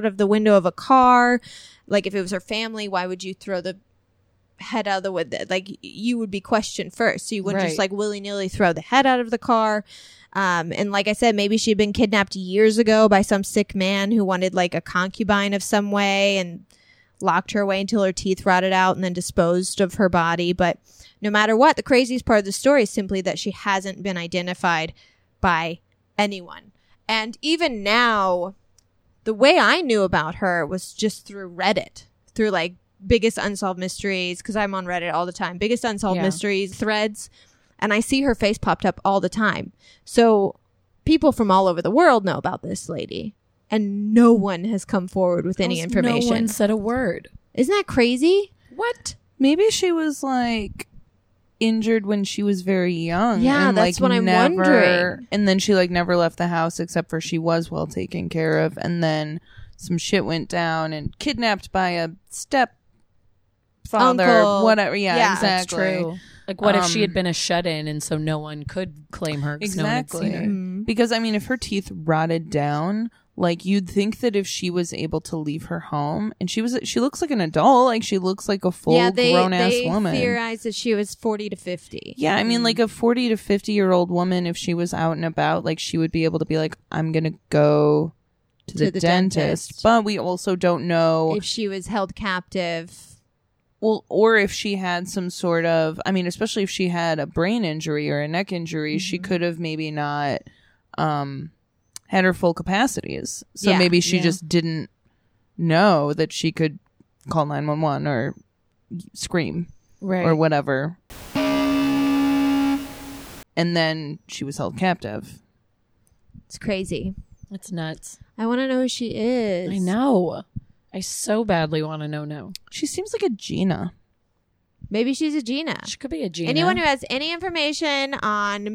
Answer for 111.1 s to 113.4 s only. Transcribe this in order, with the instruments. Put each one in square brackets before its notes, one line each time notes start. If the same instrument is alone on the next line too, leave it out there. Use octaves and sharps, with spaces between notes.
[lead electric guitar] C#4 D#5